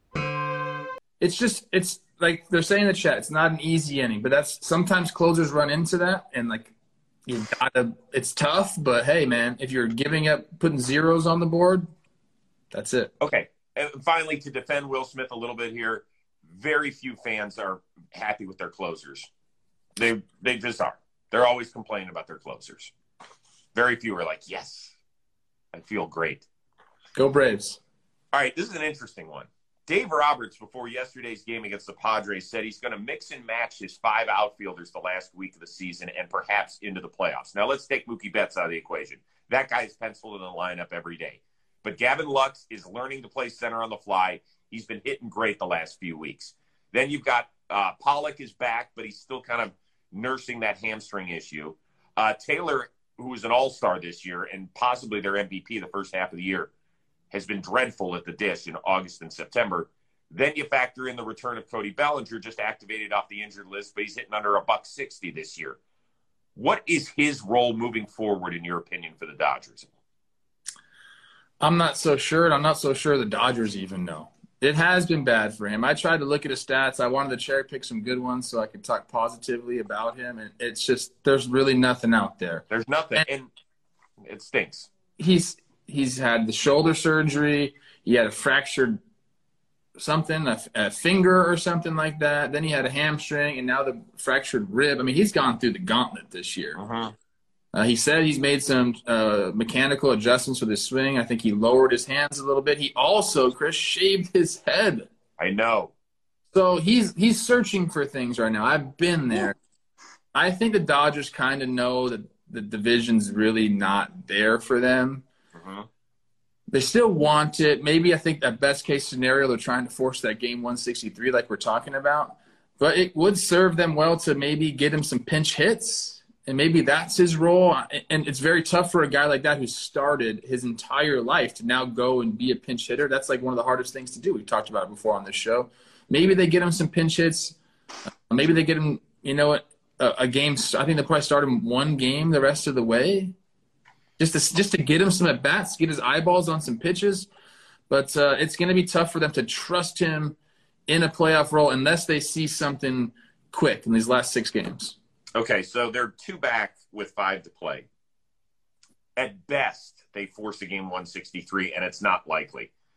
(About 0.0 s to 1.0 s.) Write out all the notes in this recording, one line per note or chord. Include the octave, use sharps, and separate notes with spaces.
D3 C5